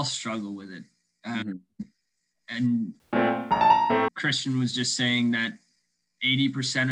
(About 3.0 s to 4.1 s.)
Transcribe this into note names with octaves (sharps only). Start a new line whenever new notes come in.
A#2 A3 C4
A#1 A#5
A5
A#5
A2 A3 C4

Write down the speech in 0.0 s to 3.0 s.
struggle with it. Uh, Mhm. And